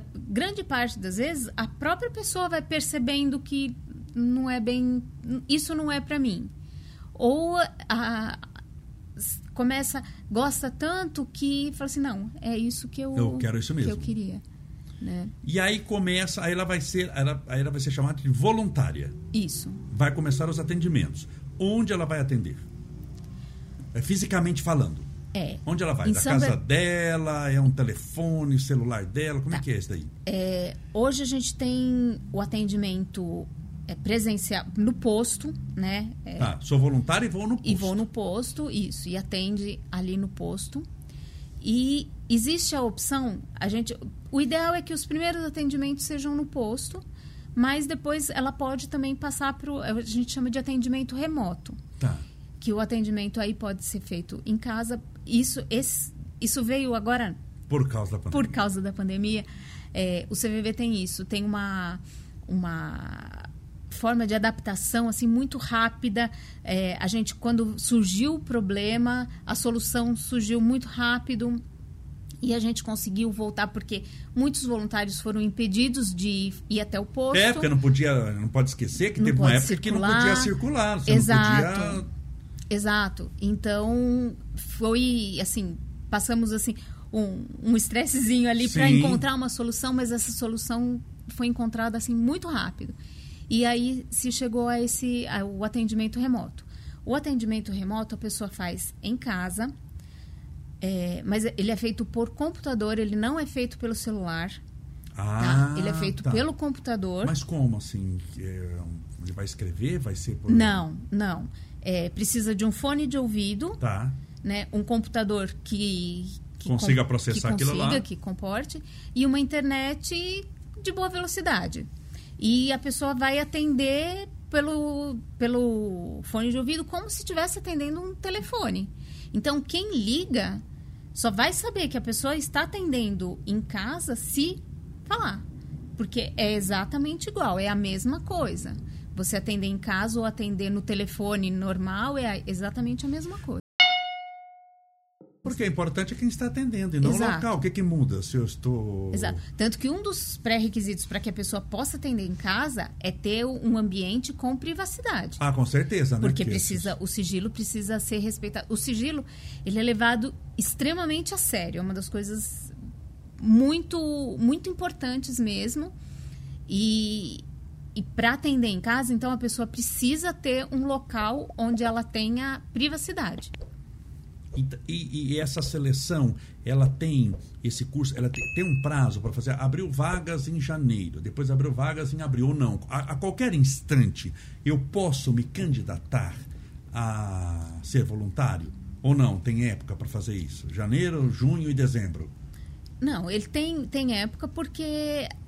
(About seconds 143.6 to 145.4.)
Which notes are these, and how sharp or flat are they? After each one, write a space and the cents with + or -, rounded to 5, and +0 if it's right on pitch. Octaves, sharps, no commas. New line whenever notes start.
F#5 -40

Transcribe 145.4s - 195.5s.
Porque o importante é quem está atendendo e não o Exato. local. O que, que muda se eu estou. Exato. Tanto que um dos pré-requisitos para que a pessoa possa atender em casa é ter um ambiente com privacidade. Ah, com certeza, né? Porque Que precisa, o sigilo precisa ser respeitado. O sigilo, ele é levado extremamente a sério. É uma das coisas muito, muito importantes mesmo. E, e para atender em casa, então, a pessoa precisa ter um local onde ela tenha privacidade. E, e essa seleção, ela tem esse curso, ela tem, tem um prazo para fazer. Abriu vagas em janeiro, depois abriu vagas em abril ou não. A, a qualquer instante, eu posso me candidatar a ser voluntário? Ou não? Tem época para fazer isso? Janeiro, junho e dezembro. Não, ele tem, tem época porque